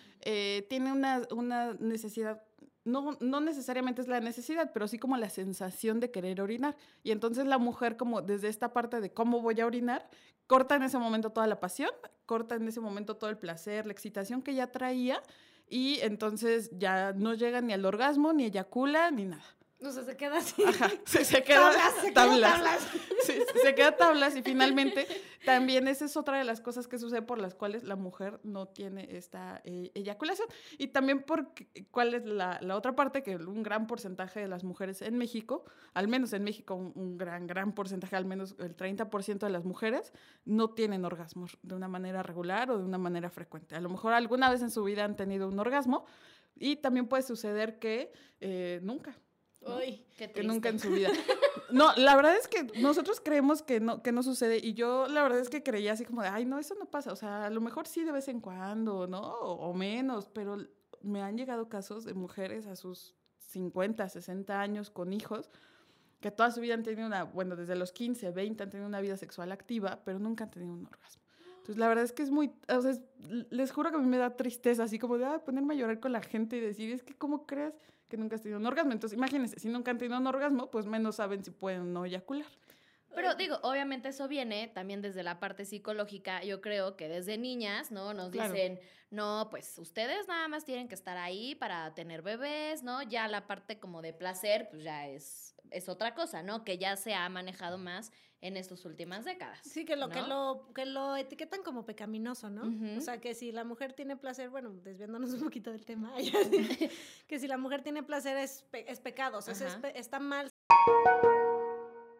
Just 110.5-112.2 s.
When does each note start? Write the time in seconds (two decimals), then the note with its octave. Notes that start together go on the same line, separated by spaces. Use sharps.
110.70 A#5 C#6
110.87 A#4
111.06 F#5
111.23 A#4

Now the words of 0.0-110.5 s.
eh, tiene una, una necesidad, no, no necesariamente es la necesidad, pero sí como la sensación de querer orinar. Y entonces la mujer como desde esta parte de cómo voy a orinar, corta en ese momento toda la pasión, corta en ese momento todo el placer, la excitación que ya traía. Y entonces ya no llega ni al orgasmo, ni eyacula, ni nada. O sea, se queda así. Ajá, se, se queda Tablas, se queda tablas. Sí, se queda tablas y finalmente también esa es otra de las cosas que sucede por las cuales la mujer no tiene esta eh, eyaculación. Y también porque, cuál es la, la otra parte, que un gran porcentaje de las mujeres en México, al menos en México un, un gran, gran porcentaje, al menos el 30% de las mujeres, no tienen orgasmos de una manera regular o de una manera frecuente. A lo mejor alguna vez en su vida han tenido un orgasmo y también puede suceder que eh, nunca. Uy, Qué que nunca en su vida. No, la verdad es que nosotros creemos que no, que no sucede y yo la verdad es que creía así como de, ay, no, eso no pasa. O sea, a lo mejor sí de vez en cuando, ¿no? O, o menos, pero me han llegado casos de mujeres a sus 50, 60 años con hijos que toda su vida han tenido una, bueno, desde los 15, 20 han tenido una vida sexual activa, pero nunca han tenido un orgasmo. Entonces, la verdad es que es muy, o sea, es- les juro que a mí me da tristeza, así como de ah, ponerme a llorar con la gente y decir, es que, ¿cómo crees que nunca has tenido un orgasmo? Entonces, imagínense, si nunca han tenido un orgasmo, pues menos saben si pueden o no eyacular. Pero digo, obviamente eso viene también desde la parte psicológica. Yo creo que desde niñas, ¿no? Nos Claro. dicen, no, pues ustedes nada más tienen que estar ahí para tener bebés, ¿no? Ya la parte como de placer, pues ya es, es otra cosa, ¿no? Que ya se ha manejado más en estas últimas décadas. Sí, que lo, que lo, que lo etiquetan como pecaminoso, ¿no? O sea, que si la mujer tiene placer, bueno, desviándonos un poquito del tema, que si la mujer tiene placer es, pe- es pecado, o sea, es- está mal